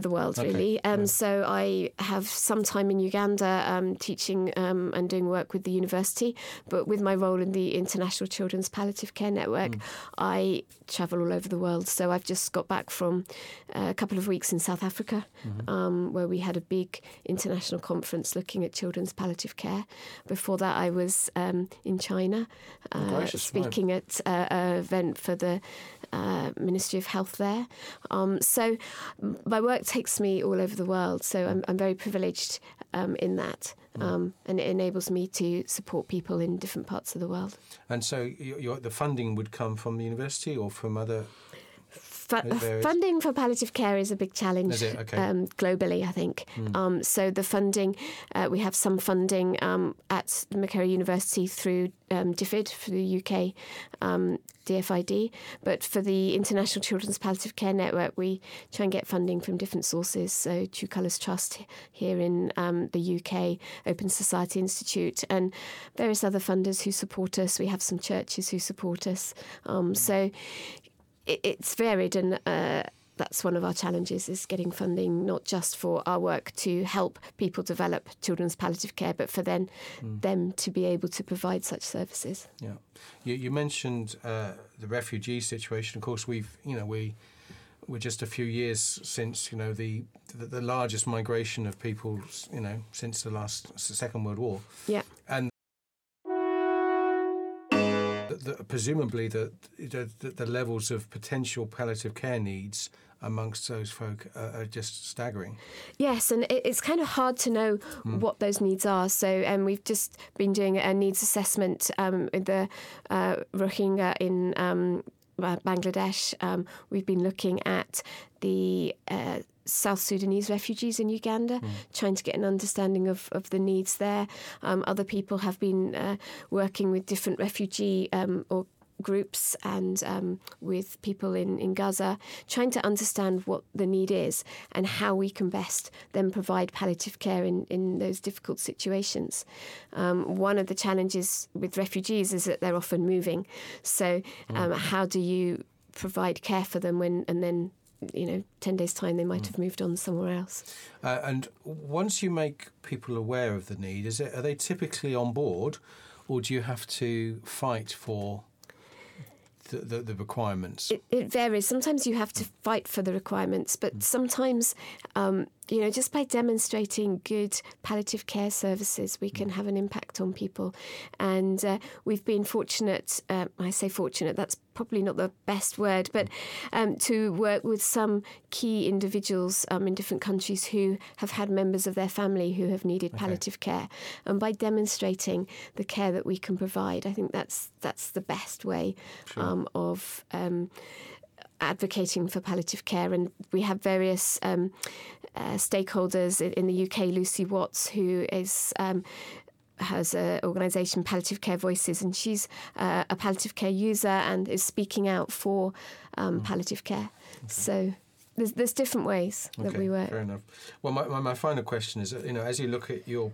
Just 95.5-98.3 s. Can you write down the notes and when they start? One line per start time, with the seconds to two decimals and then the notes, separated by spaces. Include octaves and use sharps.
96.27 E4 F#4
97.72 G#2 G#4 B4 E7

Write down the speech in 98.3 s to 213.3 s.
the, the, presumably the, the the levels of potential palliative care needs amongst those folk are, just staggering. Yes, and it's kind of hard to know mm. what those needs are. So, um, we've just been doing a needs assessment um, with the uh, Rohingya in um, Bangladesh. Um, we've been looking at the uh, South Sudanese refugees in Uganda, mm. trying to get an understanding of, of the needs there. Um, other people have been uh, working with different refugee um, or groups and um, with people in, in Gaza, trying to understand what the need is and how we can best then provide palliative care in, in those difficult situations. Um, one of the challenges with refugees is that they're often moving. So, um, mm. how do you provide care for them when and then you know, 10 days' time, they might mm. have moved on somewhere else. Uh, and once you make people aware of the need, is it, are they typically on board, or do you have to fight for the, the, the requirements? It, it, varies. Sometimes you have to fight for the requirements, but mm. sometimes, um, you know, just by demonstrating good palliative care services, we can have an impact on people. And uh, we've been fortunate, uh, I say fortunate, that's probably not the best word, but um, to work with some key individuals um, in different countries who have had members of their family who have needed okay. palliative care, and by demonstrating the care that we can provide, I think that's that's the best way sure. um, of um, advocating for palliative care, and we have various um, uh, stakeholders in, the UK. Lucy Watts, who is um, has an organisation, Palliative Care Voices, and she's uh, a palliative care user and is speaking out for um, mm. palliative care. Okay. So there's, there's different ways that Okay, we work. Fair enough. Well, my, my, my final question is, you know, as you look at your